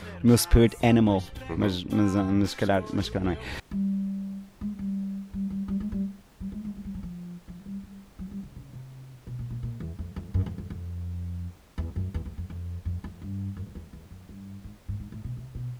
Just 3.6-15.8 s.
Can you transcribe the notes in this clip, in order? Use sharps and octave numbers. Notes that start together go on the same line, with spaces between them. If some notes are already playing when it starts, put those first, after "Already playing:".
G3
G#3
G3
G3
G3
G3
G#3
G3
G3
G#3
G#3
G#3
G3
F#3
F3
F3
G3
G3
F#3
G3
C#3
C#3
C3
B2
A#2
A#2
A#2
E2
F2
F2
F#2
F2
F2
F2
E2
F#2
E2
E2
F2
F2
F2
F2
G2
F#2
F2
E2
E2
F#2
G2
G#2
G#2
G#2
A2
B2
C3
B2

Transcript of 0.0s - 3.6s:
o meu spirit animal, mas, mas, ah, mas, se calhar, mas se calhar não é.